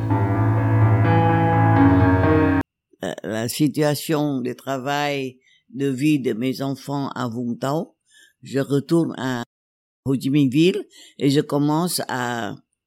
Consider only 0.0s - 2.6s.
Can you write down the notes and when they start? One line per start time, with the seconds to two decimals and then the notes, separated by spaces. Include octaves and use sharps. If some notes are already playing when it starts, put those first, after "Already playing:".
Already playing: A1
0.10 G2
0.35 A1
0.57 A1
0.81 G2
1.04 E3
1.29 E3
1.52 A1
1.76 F#2
2.00 F#2
2.23 D#3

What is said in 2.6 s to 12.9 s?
la, la situation de travail, de vie de mes enfants à Vung Tau, je retourne à Ho Chi Minh Ville et je commence à